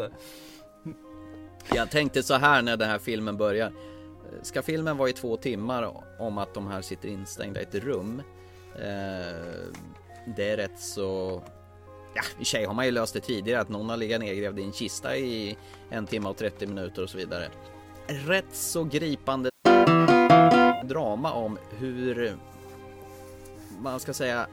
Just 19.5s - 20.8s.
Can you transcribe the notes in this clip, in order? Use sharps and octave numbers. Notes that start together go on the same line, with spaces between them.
G3 B3 F4
E3
B3 F4
E3 F5
B3 F4